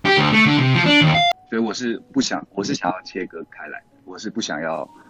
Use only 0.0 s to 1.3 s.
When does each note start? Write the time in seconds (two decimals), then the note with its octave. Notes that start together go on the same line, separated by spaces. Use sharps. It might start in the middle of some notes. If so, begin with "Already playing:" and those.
0.05 G4
0.17 D2
0.33 A3
0.46 D3
0.59 C3
0.74 F3
0.86 D4
1.01 D#2
1.15 F5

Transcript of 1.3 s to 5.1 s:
所以我是不想，我是想要切割开来，我是不想要，